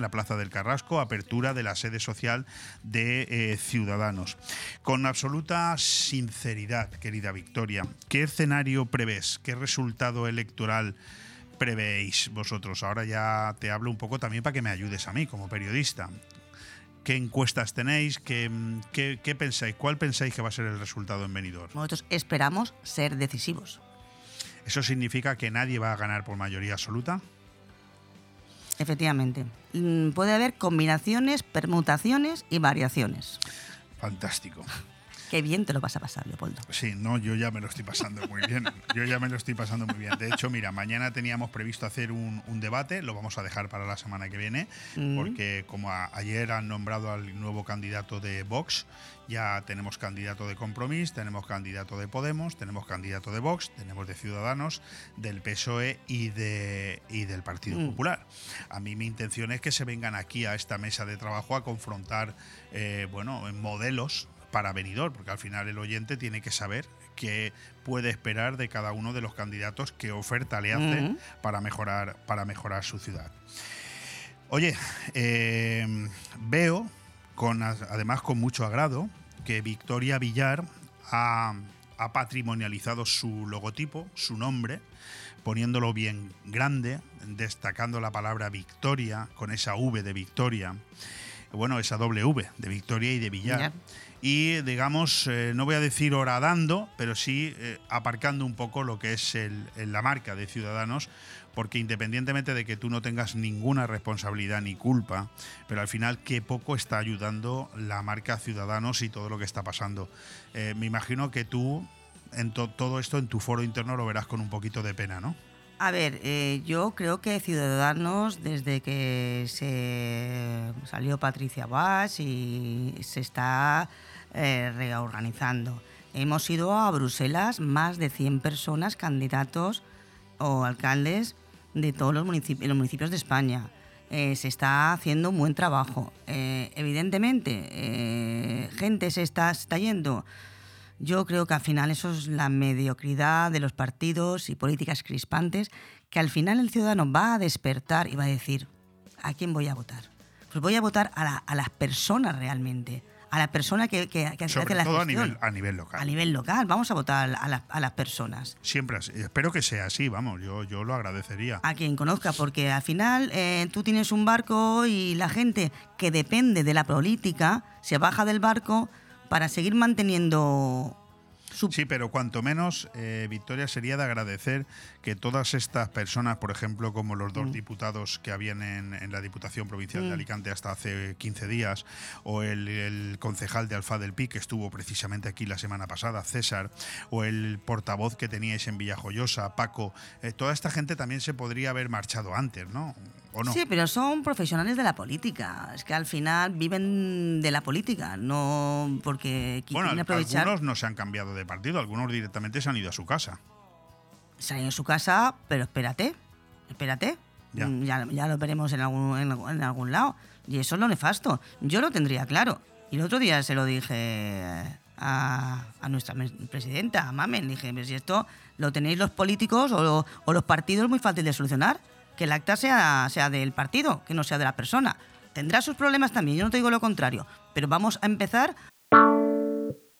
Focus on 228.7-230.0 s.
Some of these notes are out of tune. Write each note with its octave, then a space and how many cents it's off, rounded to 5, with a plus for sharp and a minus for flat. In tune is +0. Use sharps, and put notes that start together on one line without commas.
A3 +10 D4 -35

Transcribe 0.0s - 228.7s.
la Plaza del Carrasco, apertura de la sede social de eh, Ciudadanos. Con absoluta sinceridad, querida Victoria, ¿qué escenario prevés? ¿Qué resultado electoral prevéis vosotros? Ahora ya te hablo un poco también para que me ayudes a mí como periodista. ¿Qué encuestas tenéis? ¿Qué, qué- qué pensáis? ¿Cuál pensáis que va a ser el resultado en Benidorm? Nosotros esperamos ser decisivos. ¿Eso significa que nadie va a ganar por mayoría absoluta? Efectivamente. Mm, Puede haber combinaciones, permutaciones y variaciones. Fantástico. Qué bien te lo vas a pasar, Leopoldo. Sí, no, yo ya me lo estoy pasando muy bien. Yo ya me lo estoy pasando muy bien. De hecho, mira, mañana teníamos previsto hacer un, un debate, lo vamos a dejar para la semana que viene, Mm. porque como a- ayer han nombrado al nuevo candidato de Vox, ya tenemos candidato de Compromís, tenemos candidato de Podemos, tenemos candidato de Vox, tenemos de Ciudadanos, del PSOE y, de, y del Partido Mm. Popular. A mí mi intención es que se vengan aquí a esta mesa de trabajo a confrontar, eh, bueno, modelos para venidor, porque al final el oyente tiene que saber qué puede esperar de cada uno de los candidatos, qué oferta le hace para mejorar, para mejorar su ciudad. Oye, eh, veo, con, además con mucho agrado, que Victoria Villar ha, ha patrimonializado su logotipo, su nombre, poniéndolo bien grande, destacando la palabra Victoria con esa V de Victoria, bueno, esa doble V de Victoria y de Villar. Y digamos, eh, no voy a decir horadando, pero sí eh, aparcando un poco lo que es el- la marca de Ciudadanos, porque independientemente de que tú no tengas ninguna responsabilidad ni culpa, pero al final qué poco está ayudando la marca Ciudadanos y todo lo que está pasando. Eh, me imagino que tú en to- todo esto en tu foro interno lo verás con un poquito de pena, ¿no? A ver, eh, yo creo que Ciudadanos, desde que se salió Patricia Bas y se está eh, reorganizando. Hemos ido a Bruselas más de 100 personas, candidatos o alcaldes de todos los municipios, de España. Eh, se está haciendo un buen trabajo. Evidentemente, gente se está, se está yendo. Yo creo que al final eso es la mediocridad de los partidos y políticas crispantes, que al final el ciudadano va a despertar y va a decir, ¿a quién voy a votar? Pues voy a votar a, la- a las personas realmente, a la persona que, que, que hace Sobre la todo a gestión. nivel, a nivel local. A nivel local, vamos a votar a, la- a las personas. Siempre así. Espero que sea así, vamos, yo, yo lo agradecería. A quien conozca, porque al final eh, tú tienes un barco y la gente que depende de la política se baja del barco para seguir manteniendo. Sí, pero cuanto menos, eh, Victoria, sería de agradecer que todas estas personas, por ejemplo, como los dos diputados que habían en, en la Diputación Provincial de Mm. Alicante hasta hace 15 días, o el, el concejal de Alfa del Pi, que estuvo precisamente aquí la semana pasada, César, o el portavoz que teníais en Villajoyosa, Paco, eh, toda esta gente también se podría haber marchado antes, ¿no? ¿O no? Sí, pero son profesionales de la política. Es que al final viven de la política, no porque Bueno, quieren aprovechar. algunos no se han cambiado de partido, algunos directamente se han ido a su casa. Salen en su casa, pero espérate, espérate. Ya. Mm, Ya, ya lo veremos en algún, en, algún- en algún lado. Y eso es lo nefasto. Yo lo tendría claro. Y el otro día se lo dije a, a nuestra presidenta, a Mamen. Le dije, "Pero si esto lo tenéis los políticos o, lo- o los partidos, muy fácil de solucionar. Que el acta sea, sea del partido, que no sea de la persona. tendrá sus problemas también, yo no te digo lo contrario, pero vamos a empezar